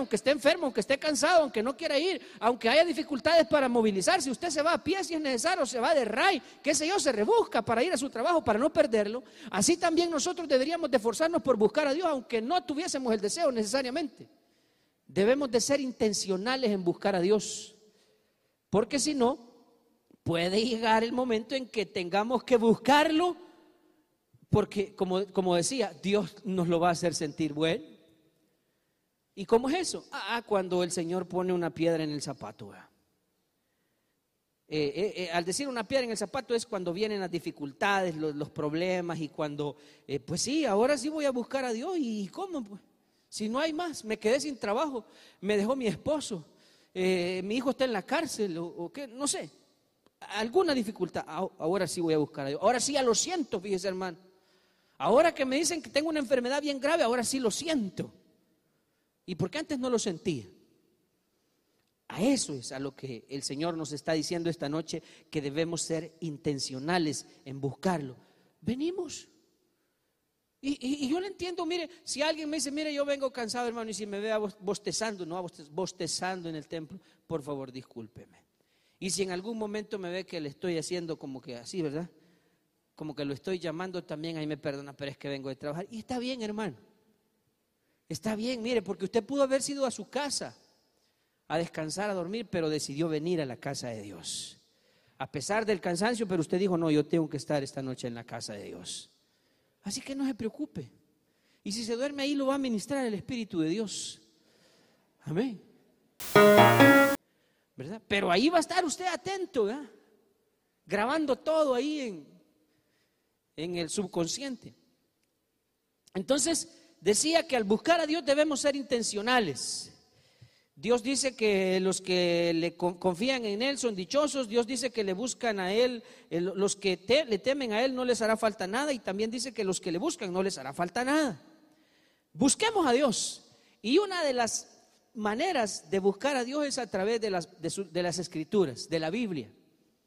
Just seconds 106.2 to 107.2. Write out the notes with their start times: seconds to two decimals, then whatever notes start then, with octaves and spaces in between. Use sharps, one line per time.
106.36 G#3
106.58 A#2
106.80 C#4